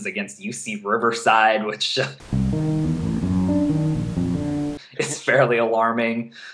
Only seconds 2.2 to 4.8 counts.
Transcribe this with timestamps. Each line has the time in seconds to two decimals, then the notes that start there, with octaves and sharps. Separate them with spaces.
2.33 C2
2.53 D#3
2.85 E2
3.03 A1
3.23 F#2
3.48 D4
3.69 D#3
3.95 A#1
4.17 F2
4.35 D3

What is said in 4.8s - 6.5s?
is fairly alarming.